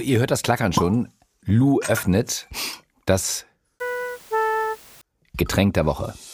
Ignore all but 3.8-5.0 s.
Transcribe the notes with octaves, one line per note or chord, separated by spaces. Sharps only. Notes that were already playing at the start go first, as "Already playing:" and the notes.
Already playing: B4
A4